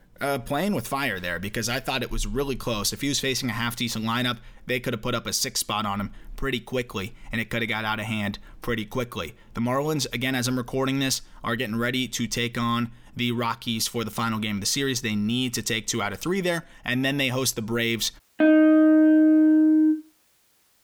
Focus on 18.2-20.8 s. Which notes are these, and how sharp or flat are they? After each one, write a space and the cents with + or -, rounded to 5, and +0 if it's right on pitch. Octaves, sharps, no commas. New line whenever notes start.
D#4 +0